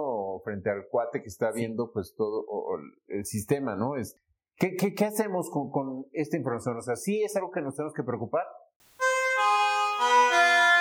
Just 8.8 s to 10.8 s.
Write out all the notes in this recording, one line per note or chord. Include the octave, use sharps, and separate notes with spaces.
C5
G#4
B3
F4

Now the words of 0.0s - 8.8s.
O frente al cuate que está Sí. viendo pues todo o- o el sistema, ¿no? Es, ¿qué, qué, qué hacemos con, con esta información? O sea, sí es algo que nos tenemos que preocupar,